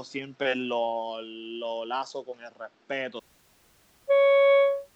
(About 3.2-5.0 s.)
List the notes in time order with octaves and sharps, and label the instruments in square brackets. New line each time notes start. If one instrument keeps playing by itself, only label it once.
[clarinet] C#5